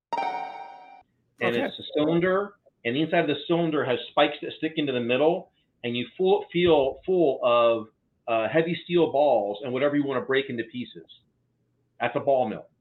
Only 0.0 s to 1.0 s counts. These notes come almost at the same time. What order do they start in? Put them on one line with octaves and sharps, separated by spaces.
A#5 G5 F#5